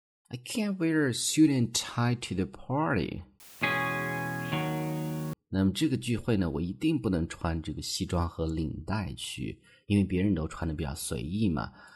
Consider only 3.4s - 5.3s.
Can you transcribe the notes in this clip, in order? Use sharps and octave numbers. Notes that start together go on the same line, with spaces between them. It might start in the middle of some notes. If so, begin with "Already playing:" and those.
E2 B2 G#3 C#4 G#4
D#2 D#3 F#3